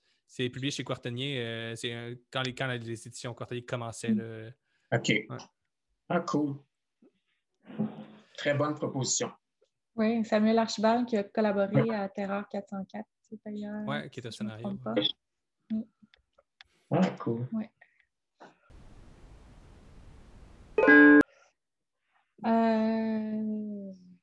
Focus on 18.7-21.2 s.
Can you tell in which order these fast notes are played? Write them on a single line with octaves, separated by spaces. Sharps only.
A4 C5 D4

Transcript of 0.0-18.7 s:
C'est publié chez Quartenier. euh, c'est quand, les, quand les éditions Quartenier commençaient. là. OK. Ah, cool. Très bonne proposition. Oui, Samuel Archibald qui a collaboré à Terreur 404. aussi, d'ailleurs. Ouais, qui est un si scénario. Ouais, cool.